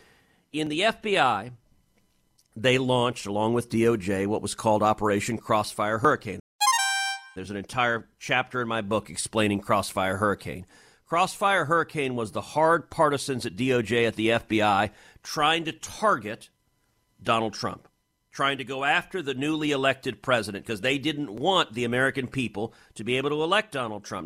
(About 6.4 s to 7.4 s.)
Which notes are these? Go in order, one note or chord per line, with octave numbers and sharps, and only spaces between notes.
G#5
C6
A#5
G5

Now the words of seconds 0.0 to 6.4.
In the FBI, they launched, along with DOJ, what was called Operation Crossfire Hurricane.